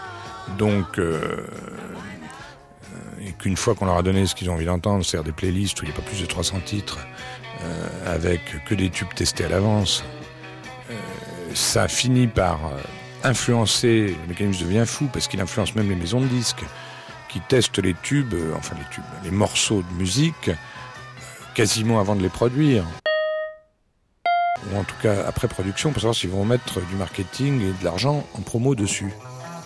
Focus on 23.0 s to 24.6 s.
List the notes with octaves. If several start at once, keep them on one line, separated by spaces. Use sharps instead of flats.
D#5
F5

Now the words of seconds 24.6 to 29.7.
ou en tout cas après production, pour savoir s'ils vont mettre du marketing et de l'argent en promo dessus.